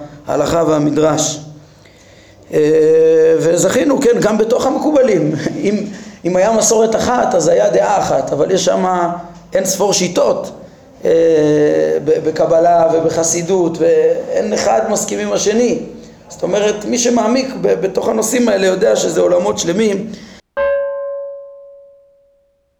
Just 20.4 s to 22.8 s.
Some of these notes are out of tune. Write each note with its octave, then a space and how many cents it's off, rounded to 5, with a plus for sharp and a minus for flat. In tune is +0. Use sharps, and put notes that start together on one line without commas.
C#5 +15 A5 +0 C6 +0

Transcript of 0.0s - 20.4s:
ההלכה והמדרש. אה, וזכינו, כן, גם בתוך המקובלים. אם, אם היה מסורת אחת, אז היה דעה אחת, אבל יש שם אין ספור שיטות אה, בקבלה ובחסידות, ואין אחד מסכים עם השני. זאת אומרת, מי שמעמיק בתוך הנושאים האלה יודע שזה עולמות שלמים